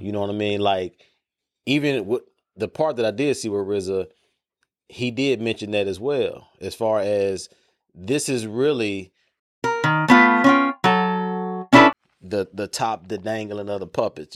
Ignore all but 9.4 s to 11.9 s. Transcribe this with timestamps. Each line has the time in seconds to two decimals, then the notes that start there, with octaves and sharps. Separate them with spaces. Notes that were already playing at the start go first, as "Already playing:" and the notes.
9.64 A#4
9.84 D#3
10.08 A3 B3 F4
10.44 C#4 F4 G5
10.84 F#3 A4
11.73 C#4 D4 E4 G4 A4 B4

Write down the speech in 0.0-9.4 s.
you know what I mean? Like even with the part that I did see where Rizza, he did mention that as well, as far as this is really